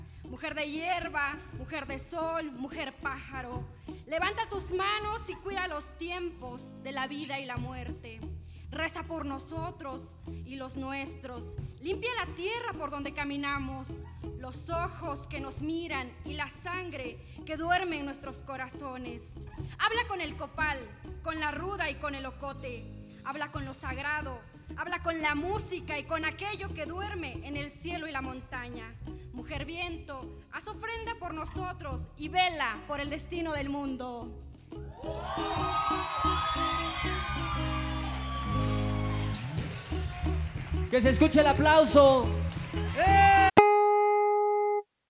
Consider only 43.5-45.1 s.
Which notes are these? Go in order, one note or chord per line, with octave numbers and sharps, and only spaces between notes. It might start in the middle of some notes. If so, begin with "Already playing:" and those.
G#4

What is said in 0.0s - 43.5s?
mujer de hierba, mujer de sol, mujer pájaro. Levanta tus manos y cuida los tiempos de la vida y la muerte. Reza por nosotros y los nuestros. Limpia la tierra por donde caminamos, los ojos que nos miran y la sangre que duerme en nuestros corazones. Habla con el copal, con la ruda y con el ocote. Habla con lo sagrado, habla con la música y con aquello que duerme en el cielo y la montaña. Mujer viento, haz ofrenda por nosotros y vela por el destino del mundo. Que se escuche el aplauso